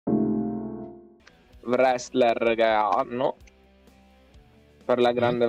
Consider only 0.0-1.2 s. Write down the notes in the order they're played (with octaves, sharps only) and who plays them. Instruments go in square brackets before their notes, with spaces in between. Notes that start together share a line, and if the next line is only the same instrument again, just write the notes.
[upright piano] C#2 C3 D#3 A3